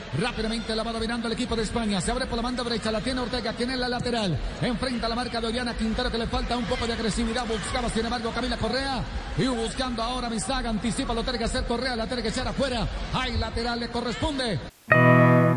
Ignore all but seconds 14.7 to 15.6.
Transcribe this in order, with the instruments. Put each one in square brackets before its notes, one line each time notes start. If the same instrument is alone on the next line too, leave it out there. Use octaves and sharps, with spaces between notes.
[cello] B2 [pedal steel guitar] E3 D#5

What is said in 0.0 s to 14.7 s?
Rápidamente la va dominando el equipo de España. Se abre por la banda derecha. La tiene Ortega, quien es la lateral. Enfrenta la marca de Oriana Quintero, que le falta un poco de agresividad. Buscaba, sin embargo, Camila Correa. Y buscando ahora Misaga. Anticipa, lo tiene que hacer Correa. La tiene que echar afuera. Hay lateral, le corresponde.